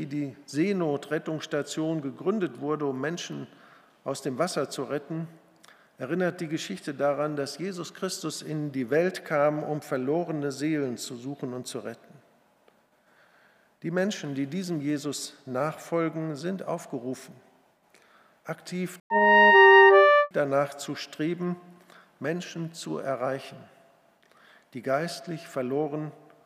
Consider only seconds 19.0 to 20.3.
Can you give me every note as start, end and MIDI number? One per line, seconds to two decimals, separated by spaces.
19.13 19.49 56
19.13 19.90 82
19.52 20.02 67
19.91 20.22 74